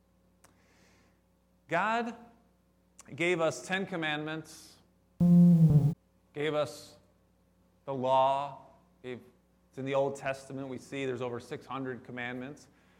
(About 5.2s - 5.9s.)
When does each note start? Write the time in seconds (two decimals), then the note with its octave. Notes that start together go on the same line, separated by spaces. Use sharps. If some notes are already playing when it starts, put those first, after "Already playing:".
5.21 F3
5.52 E3
5.62 D#3
5.70 D3
5.78 C#3